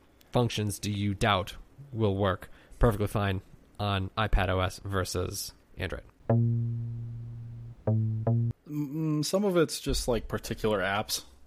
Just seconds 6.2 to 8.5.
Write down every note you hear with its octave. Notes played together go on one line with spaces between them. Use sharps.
A#2
A2
A#2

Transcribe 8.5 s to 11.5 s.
Mm, some of it's just like particular apps.